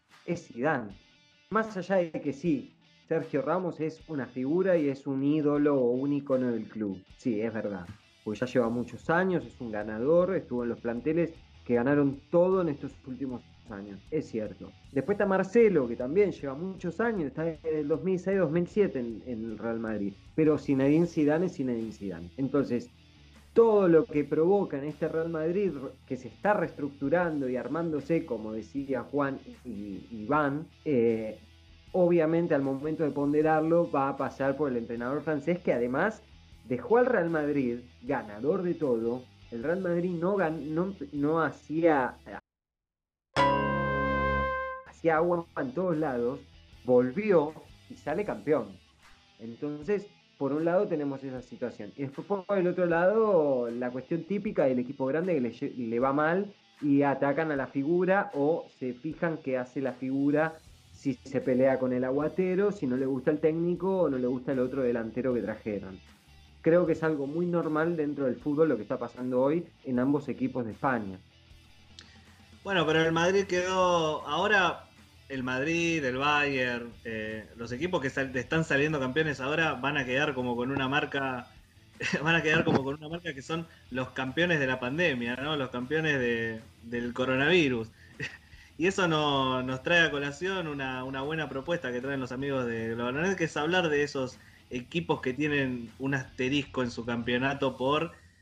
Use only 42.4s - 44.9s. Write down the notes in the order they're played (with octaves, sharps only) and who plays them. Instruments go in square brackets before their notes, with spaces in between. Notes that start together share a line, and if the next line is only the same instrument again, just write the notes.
[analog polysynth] C#2 [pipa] D#3 C#5 B5 [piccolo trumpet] C5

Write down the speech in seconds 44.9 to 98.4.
agua en todos lados, volvió y sale campeón. Entonces, por un lado tenemos esa situación. Y después por el otro lado, la cuestión típica del equipo grande que le, va mal y atacan a la figura o se fijan que hace la figura si se pelea con el aguatero, si no le gusta el técnico o no le gusta el otro delantero que trajeron. Creo que es algo muy normal dentro del fútbol lo que está pasando hoy en ambos equipos de España. Bueno, pero el Madrid quedó. Ahora, el Madrid, el Bayern, eh, los equipos que sal, están saliendo campeones ahora van a quedar como con una marca. van a quedar como con una marca que son los campeones de la pandemia, ¿no? Los campeones de, del coronavirus. y eso no, nos trae a colación una, una, buena propuesta que traen los amigos de Global que es hablar de esos equipos que tienen un asterisco en su campeonato por